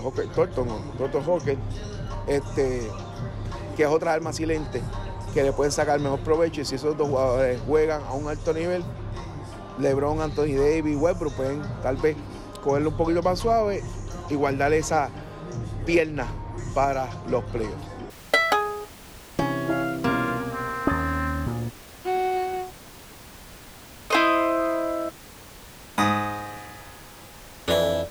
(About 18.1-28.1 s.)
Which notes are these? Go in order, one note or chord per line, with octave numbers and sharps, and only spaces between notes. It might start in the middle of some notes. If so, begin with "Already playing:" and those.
E5
G#4
C3 E3 C#4
E4 C#5 E5 F5
C2 B2 A#3 C#4 F4
C4
D#2 C#4 D#6 G#6 A6
D2 A#2
F#4
E4 C5 D#5
G#2 D#6 A#6
F2 E3 D4 E4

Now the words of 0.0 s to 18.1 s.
Hockey, este, que es otra arma silente que le pueden sacar mejor provecho. Y si esos dos jugadores juegan a un alto nivel, LeBron, Anthony Davis, Westbrook pueden tal vez cogerlo un poquito más suave y guardarle esa pierna para los playoffs.